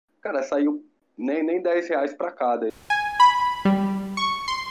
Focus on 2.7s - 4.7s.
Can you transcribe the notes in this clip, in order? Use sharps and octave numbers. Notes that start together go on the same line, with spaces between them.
G#5
B5
G3
C#6
C6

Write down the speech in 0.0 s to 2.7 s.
cara, saiu nem, nem 10 reais pra cada.